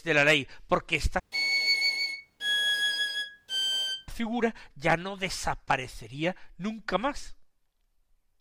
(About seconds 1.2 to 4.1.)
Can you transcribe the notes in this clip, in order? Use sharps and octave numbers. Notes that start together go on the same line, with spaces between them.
C#7
G#6
G6